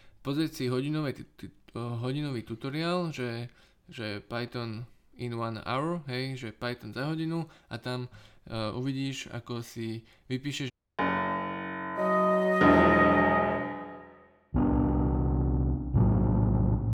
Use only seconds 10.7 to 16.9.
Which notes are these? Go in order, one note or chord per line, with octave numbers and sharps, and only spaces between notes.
F#1
F#3 D#5
E1 A#1 E2
C2 B3 D4
A#1 A2 F#3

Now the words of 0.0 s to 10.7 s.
pozrieť si hodinové, t- hodinový tutoriál, že, že Python in one hour, hej, že Python za hodinu a tam uh, uvidíš, ako si vypíšeš